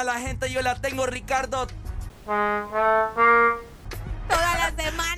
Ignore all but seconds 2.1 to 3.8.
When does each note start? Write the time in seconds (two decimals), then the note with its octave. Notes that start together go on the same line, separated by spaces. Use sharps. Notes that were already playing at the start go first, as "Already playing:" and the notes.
2.28 G#3
2.72 A3
3.17 A#3